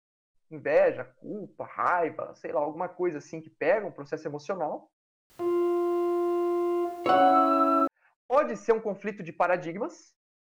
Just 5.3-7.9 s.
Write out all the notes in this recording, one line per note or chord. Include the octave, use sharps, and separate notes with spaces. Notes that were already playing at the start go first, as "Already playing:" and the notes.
F4
C#4 E4 C#5 F#5 E6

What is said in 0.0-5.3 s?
inveja, culpa, raiva, sei lá, alguma coisa assim que pega um processo emocional.